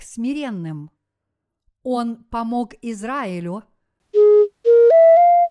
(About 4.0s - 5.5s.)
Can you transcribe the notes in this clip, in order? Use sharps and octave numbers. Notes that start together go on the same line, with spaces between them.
G#4
A#4
E5
F5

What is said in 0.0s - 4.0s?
смиренным. Он помог Израилю,